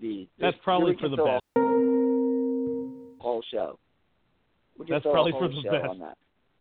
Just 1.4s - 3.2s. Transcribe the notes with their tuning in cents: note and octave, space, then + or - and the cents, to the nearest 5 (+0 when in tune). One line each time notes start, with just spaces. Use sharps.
C4 +0 A#4 +0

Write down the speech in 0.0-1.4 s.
be That's probably for the fill a